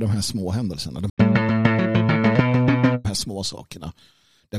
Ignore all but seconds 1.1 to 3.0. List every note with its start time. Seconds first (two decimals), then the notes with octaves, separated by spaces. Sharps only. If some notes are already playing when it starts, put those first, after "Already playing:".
1.19 A2 G3
1.35 A2
1.49 A2
1.65 A2
1.78 A2 F#3
1.94 A2 F3
2.08 A2 D#3
2.24 A2 G#3
2.38 B2
2.54 B2
2.68 B2 C#4
2.83 B2 C4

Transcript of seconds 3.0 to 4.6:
här små sakerna där